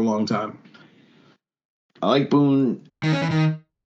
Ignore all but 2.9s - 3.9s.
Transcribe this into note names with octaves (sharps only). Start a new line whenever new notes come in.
D#3
C#4
E3
D#3